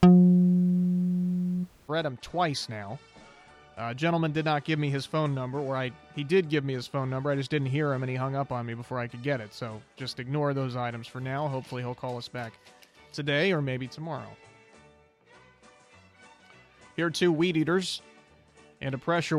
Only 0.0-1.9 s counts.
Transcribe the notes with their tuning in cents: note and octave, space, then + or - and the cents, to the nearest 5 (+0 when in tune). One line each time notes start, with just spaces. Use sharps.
F3 +45